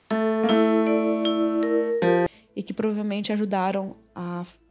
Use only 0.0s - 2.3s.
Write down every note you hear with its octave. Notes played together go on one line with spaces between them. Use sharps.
A3 A4
A#3
A3 E4
D5
E4
A#4
F3 G4